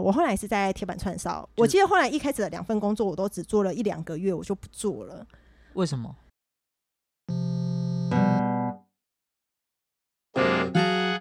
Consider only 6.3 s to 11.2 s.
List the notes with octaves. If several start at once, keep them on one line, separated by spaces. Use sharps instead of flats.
C3 F3
B2 G3
F#2 C3 G#3 A#3 C4 D4
F#3 G#4 F5 F#5 A5 A#5